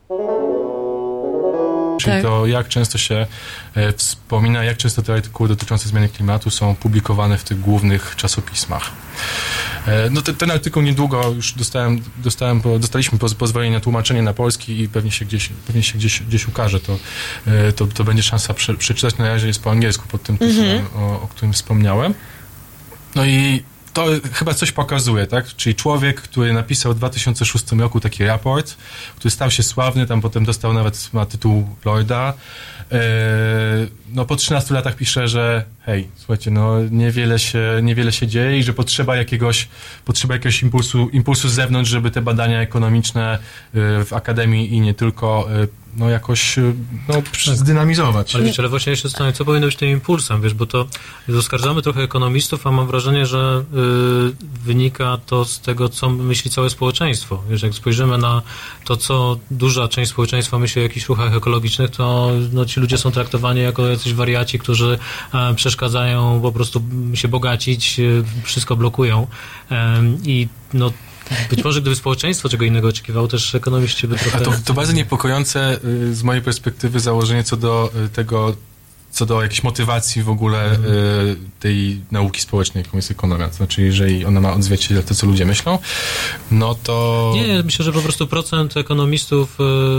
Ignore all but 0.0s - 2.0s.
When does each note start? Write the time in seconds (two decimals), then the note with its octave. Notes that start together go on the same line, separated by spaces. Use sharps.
0.10 F#3
0.19 G#3
0.28 A3
0.38 C#3
0.49 B2
1.22 C#3
1.32 D#3
1.43 F#3
1.53 E3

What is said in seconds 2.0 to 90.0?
czyli Tak. to jak często się e, wspomina, jak często te artykuły dotyczące zmiany klimatu są publikowane w tych głównych czasopismach. E, no te, ten artykuł niedługo już dostałem, dostałem dostaliśmy poz, pozwolenie na tłumaczenie na polski i pewnie się gdzieś, pewnie się gdzieś, gdzieś ukaże. To, e, to, to będzie szansa prze, przeczytać. Na razie jest po angielsku pod tym tytułem, Mhm. o, o którym wspomniałem. No i to chyba coś pokazuje, tak? Czyli człowiek, który napisał w 2006 roku taki raport, który stał się sławny, tam potem dostał nawet ma tytuł Lorda. E, no po 13 latach pisze, że hej, słuchajcie, no niewiele się, niewiele się dzieje i że potrzeba jakiegoś, potrzeba jakiegoś impulsu, impulsu z zewnątrz, żeby te badania ekonomiczne e, w akademii i nie tylko e, no jakoś no, zdynamizować. Ale wiesz, ale właśnie ja się zastanawiam, co powinno być tym impulsem, wiesz, bo to oskarżamy trochę ekonomistów, a mam wrażenie, że y, wynika to z tego, co myśli całe społeczeństwo. Wiesz, jak spojrzymy na to, co duża część społeczeństwa myśli o jakichś ruchach ekologicznych, to no, ci ludzie są traktowani jako jacyś wariaci, którzy e, przeszkadzają po prostu się bogacić, e, wszystko blokują. I no, być może gdyby społeczeństwo czego innego oczekiwało, też ekonomiści by trochę... A to, to bardzo niepokojące y, z mojej perspektywy założenie co do y, tego, co do jakiejś motywacji w ogóle Mhm. y, tej nauki społecznej, jaką jest ekonomia. To znaczy, jeżeli ona ma odzwierciedlać to, co ludzie myślą, no to... Nie, myślę, że po prostu procent ekonomistów,